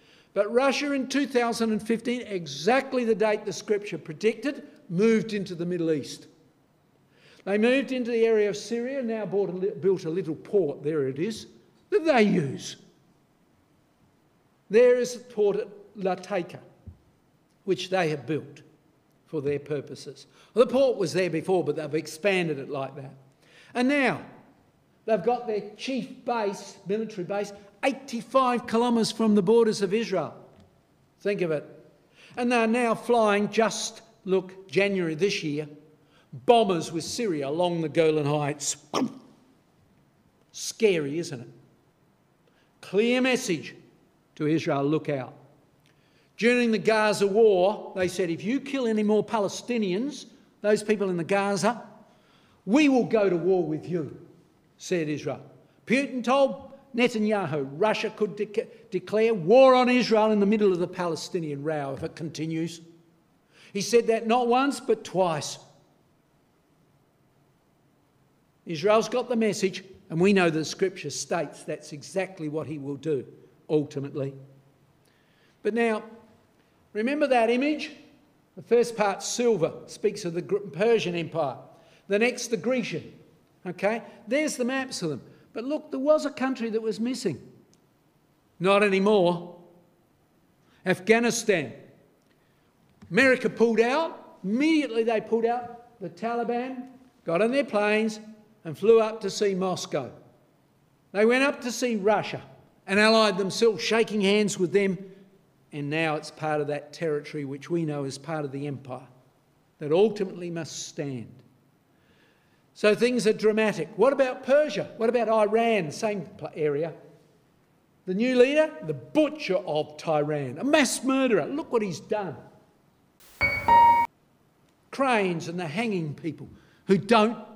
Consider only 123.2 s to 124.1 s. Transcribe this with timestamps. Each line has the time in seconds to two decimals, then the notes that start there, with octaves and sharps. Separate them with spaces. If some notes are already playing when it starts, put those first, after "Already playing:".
123.41 C#7
123.68 A#5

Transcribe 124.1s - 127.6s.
Cranes and the hanging people who don't